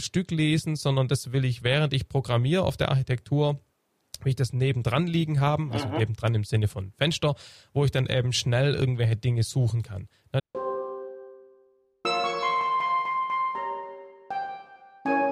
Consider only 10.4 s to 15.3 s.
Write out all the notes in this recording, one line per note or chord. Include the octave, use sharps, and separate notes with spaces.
G4 C5
F4 A#4 C#5 E6
C#6
C6
C6
C6
C6
C6
G4 C#5 A#5
G5
C#4 E4 A#4 C#5 G#5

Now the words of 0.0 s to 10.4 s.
Stück lesen, sondern das will ich, während ich programmiere auf der Architektur, will ich das nebendran liegen haben, also mhm. nebendran im Sinne von Fenster, wo ich dann eben schnell irgendwelche Dinge suchen kann. Na,